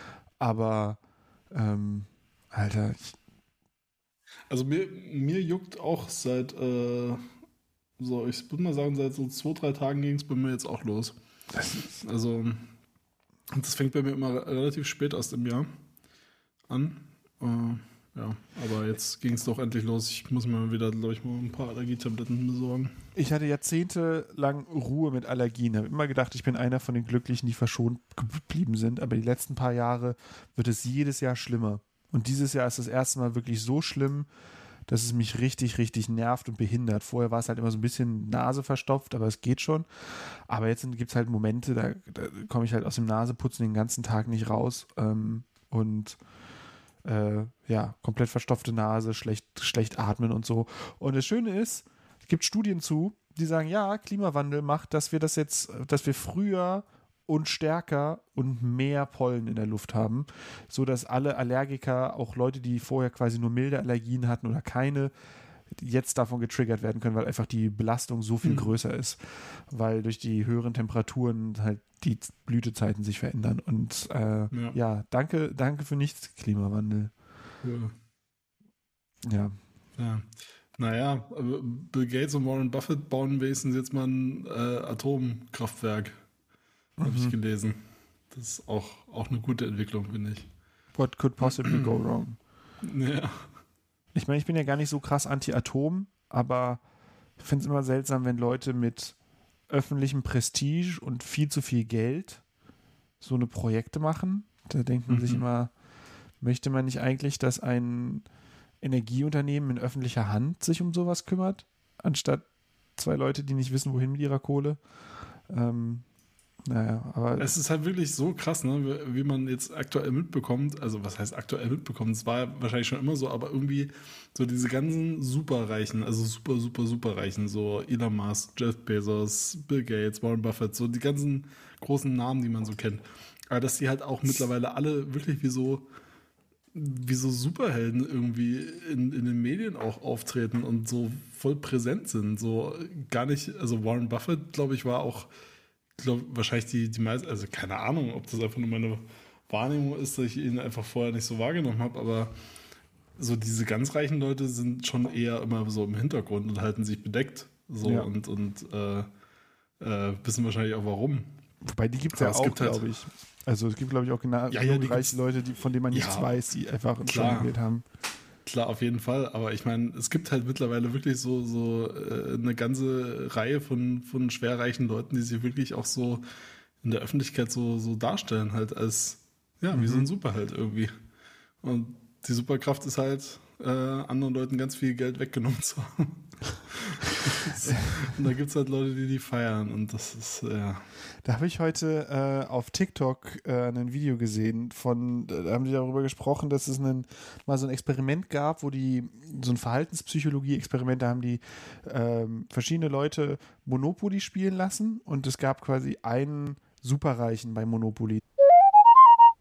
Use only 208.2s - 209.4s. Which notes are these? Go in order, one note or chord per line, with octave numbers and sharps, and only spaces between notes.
C#5
F5
G5
G#5
A#5
C6
A#5
A#5